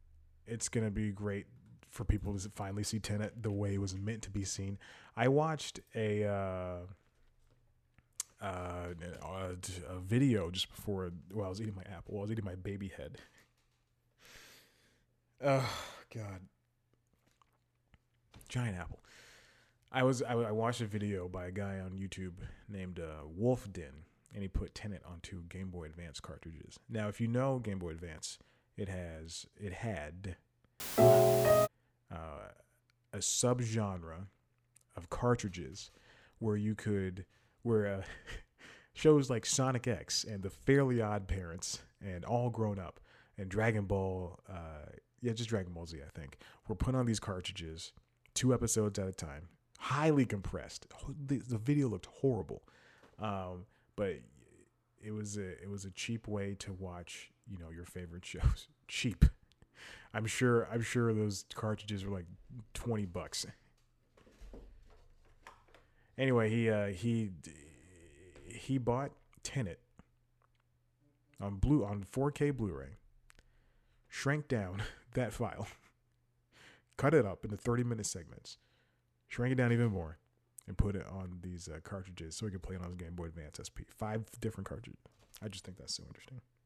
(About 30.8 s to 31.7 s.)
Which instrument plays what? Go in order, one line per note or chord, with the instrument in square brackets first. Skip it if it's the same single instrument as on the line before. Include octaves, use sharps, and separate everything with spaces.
[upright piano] B1 B2 G#3 E5
D#5